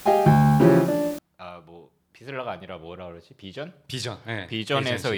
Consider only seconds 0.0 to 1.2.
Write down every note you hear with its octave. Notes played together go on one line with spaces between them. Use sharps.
G4 D#5 F5 G5 G#5
D2
C#3 E3 F3 C#4 G4
D4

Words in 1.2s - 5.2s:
아뭐 비슬라가 아니라 뭐라 그러지? 비전? 비전. 네, 비전에서 에이전시.